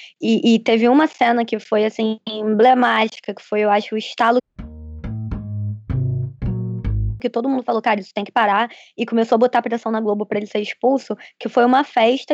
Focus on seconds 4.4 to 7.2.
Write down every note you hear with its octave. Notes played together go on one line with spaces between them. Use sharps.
D#2
A2
G#2
G#1 C3
A#2 F#3
G#1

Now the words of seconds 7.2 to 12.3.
que todo mundo falou, cara, isso tem que parar. E começou a botar pressão na Globo para ele ser expulso, que foi uma festa